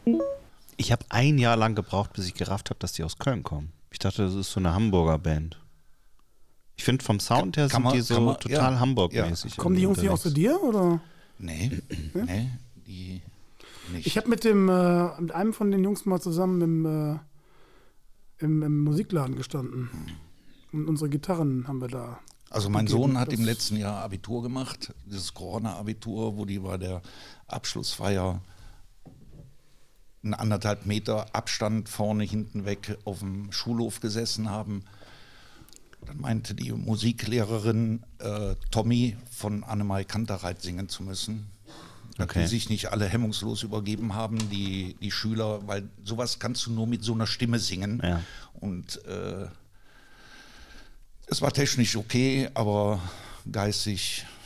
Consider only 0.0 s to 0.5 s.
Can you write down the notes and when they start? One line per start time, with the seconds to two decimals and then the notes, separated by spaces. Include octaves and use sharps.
0.07 A#3
0.13 E4
0.20 C#5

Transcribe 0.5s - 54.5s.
Ich habe ein Jahr lang gebraucht, bis ich gerafft habe, dass die aus Köln kommen. Ich dachte, das ist so eine Hamburger Band. Ich finde vom Sound her Kann sind man- die so man- total ja, Hamburg-mäßig. Kommen die Jungs nicht auch zu dir? Oder? Nee, nee, die nicht. Ich habe mit dem äh, mit einem von den Jungs mal zusammen im, äh, im, im Musikladen gestanden. Und unsere Gitarren haben wir da. Also mein gegeben. Sohn hat Das- im letzten Jahr Abitur gemacht, dieses Corona-Abitur, wo die bei der Abschlussfeier einen anderthalb Meter Abstand vorne, hinten weg auf dem Schulhof gesessen haben. Dann meinte die Musiklehrerin, äh, Tommy von Annemai Kantereit singen zu müssen. Okay. die sich nicht alle hemmungslos übergeben haben, die, die Schüler, weil sowas kannst du nur mit so einer Stimme singen. Ja. Und äh, es war technisch okay, aber geistig,